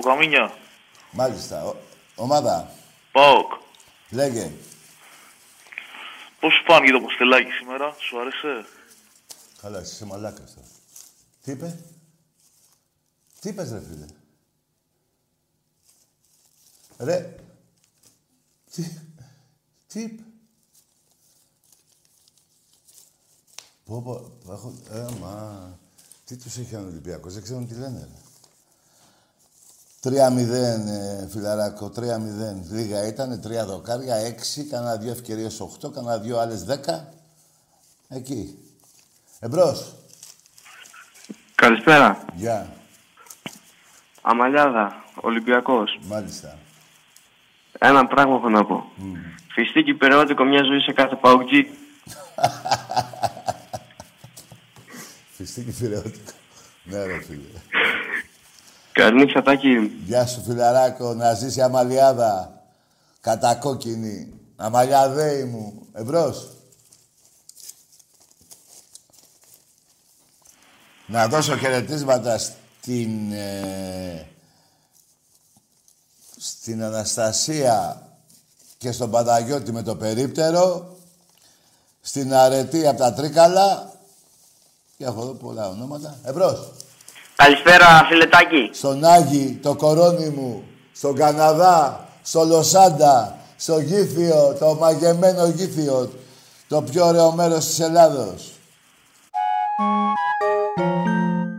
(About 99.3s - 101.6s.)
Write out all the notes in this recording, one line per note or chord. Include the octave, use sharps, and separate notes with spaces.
F#5 G#5
G#3 C#6
B5 G#6
G#4 D#5 D6 A#6
E3 F3 F4 C#5 A#5
A3 G6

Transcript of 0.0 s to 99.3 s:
Καμίνια. Μάλιστα. Ο- ομάδα. ΠΑΟΚ. Λέγε. Πώς σου φάνηκε το ποστελάκι σήμερα, σου άρεσε; Καλά, εσύ είσαι μαλάκας τώρα. Τι είπε; Τι είπες ρε φίλε; Ρε. Τι. Τι είπε; Πω, πω, έχω... Ε, μα... Τι τους έχει ο Ολυμπιακός, δεν ξέρουν τι λένε, ρε. 3-0, ε, φιλαράκο, 3-0. Λίγα ήταν, τρία δοκάρια, έξι, κανένα δύο ευκαιρίες, 8, κανένα δύο άλλες 10. Εκεί. Εμπρός. Καλησπέρα. Γεια. Αμαλιάδα, Ολυμπιακός. Μάλιστα. Ένα πράγμα έχω να πω. Φιστίκι περιόδικο μια ζωή σε κάθε παουτζή. Φιστίκι φιλεότικο. ναι, ρε φίλε. Καληνύχτα, Τάκη. Γεια σου, φιλαράκο. Να ζήσει η αμαλιάδα. Κατακόκκινη. Αμαλιαδέη μου. Εμπρός. Να δώσω χαιρετίσματα στην... ε, στην Αναστασία και στον Παναγιώτη με το περίπτερο. Στην Αρετή από τα Τρίκαλα. Και έχω εδώ πολλά ονόματα. Εμπρός. Καλησπέρα, φιλετάκι. Στον Άγη, το κορώνι μου. Στον Καναδά, στο Λοσάντα, στο Γήθιο, το μαγεμένο Γήθιο. Το πιο ωραίο μέρος της Ελλάδος.